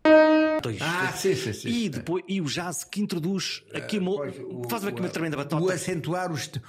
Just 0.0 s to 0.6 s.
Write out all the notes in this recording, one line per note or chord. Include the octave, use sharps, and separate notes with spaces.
D#4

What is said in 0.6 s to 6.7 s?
dois, ah. Sim, sim, sim. e depois e o jazz que introduz aqui uh, pois, o, faz aqui uma tremenda batota. O acentuar os,